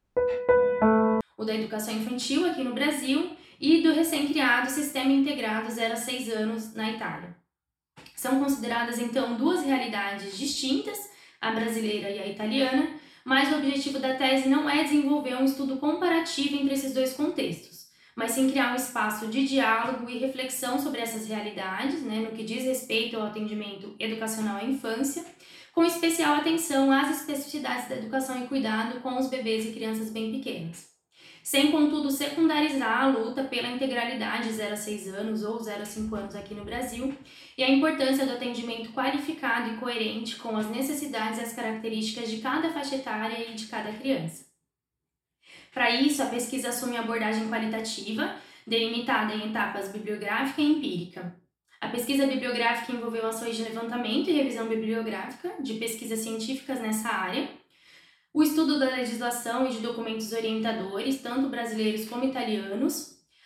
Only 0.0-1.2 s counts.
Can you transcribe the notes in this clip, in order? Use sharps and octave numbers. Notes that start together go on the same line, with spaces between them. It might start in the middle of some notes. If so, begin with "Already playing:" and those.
B4
B4
A3